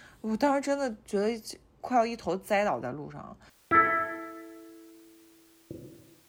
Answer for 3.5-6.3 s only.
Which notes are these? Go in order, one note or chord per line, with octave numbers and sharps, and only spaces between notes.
E4 A4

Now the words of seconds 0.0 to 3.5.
我当时真的觉得快要一头栽倒在路上了。